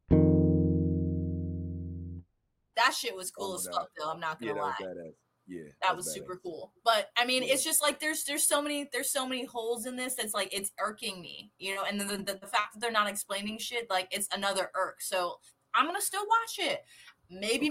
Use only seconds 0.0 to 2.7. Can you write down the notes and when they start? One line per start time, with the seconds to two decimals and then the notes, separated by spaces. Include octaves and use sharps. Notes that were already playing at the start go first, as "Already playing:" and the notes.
0.11 F2 D#3